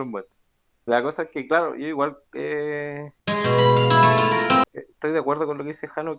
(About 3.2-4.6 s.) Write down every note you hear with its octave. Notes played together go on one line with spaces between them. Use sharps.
G#3
B2
B5
F5
E4
A3
F4
A#4
C4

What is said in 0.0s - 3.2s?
muestro. La cosa es que, claro, yo igual eh,